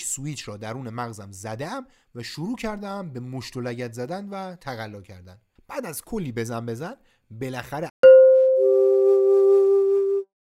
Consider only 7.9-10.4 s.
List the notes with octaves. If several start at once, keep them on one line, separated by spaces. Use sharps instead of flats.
C5
G4